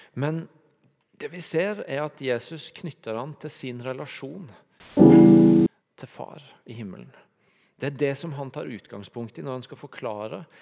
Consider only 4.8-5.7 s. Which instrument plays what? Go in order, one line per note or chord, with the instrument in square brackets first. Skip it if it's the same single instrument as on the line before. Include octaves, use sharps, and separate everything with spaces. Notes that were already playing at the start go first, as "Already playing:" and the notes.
[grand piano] C#3 E3 G3 B3 D4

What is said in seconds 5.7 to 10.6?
til far i himmelen. Det er det som han tar utgangspunkt i når han skal forklare